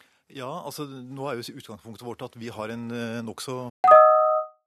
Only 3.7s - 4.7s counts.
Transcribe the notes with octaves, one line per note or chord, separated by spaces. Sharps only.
D#5 F#5 D#6 E6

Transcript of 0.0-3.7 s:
Ja, altså nå er jo utgangspunktet vårt at vi har en eh, nokså